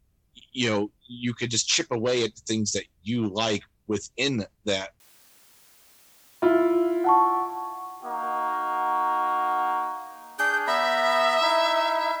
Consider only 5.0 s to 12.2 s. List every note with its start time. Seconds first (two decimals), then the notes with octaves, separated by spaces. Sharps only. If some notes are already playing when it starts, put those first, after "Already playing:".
6.42 E4 F4
7.04 F#5 A5 C#6
8.03 A#3 D#4 F#4
10.39 D4 G#4 G6
10.67 B3 E5 A#5 B5
11.42 D#4 E4